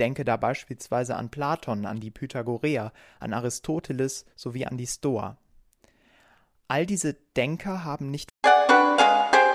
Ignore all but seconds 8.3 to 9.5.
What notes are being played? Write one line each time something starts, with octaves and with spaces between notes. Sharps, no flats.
G#4 D5 F#5
D4 F#4 G4 B4
G#3 B3 G#4 F5
G4 G#4 C5 G5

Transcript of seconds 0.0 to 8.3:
denke da beispielsweise an Platon, an die Pythagoreer, an Aristoteles sowie an die Stoa. All diese Denker haben nicht